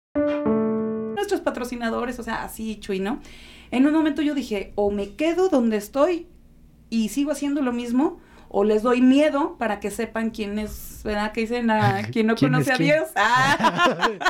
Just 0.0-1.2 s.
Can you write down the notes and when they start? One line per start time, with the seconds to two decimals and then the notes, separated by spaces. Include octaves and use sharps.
0.15 D4
0.46 A3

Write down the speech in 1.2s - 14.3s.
nuestros patrocinadores? O sea, así, Chuy, ¿no? En un momento yo dije, o me quedo donde estoy y sigo haciendo lo mismo, o les doy miedo para que sepan quién es, ¿verdad? Que dicen a quien no conoce a Dios, ah,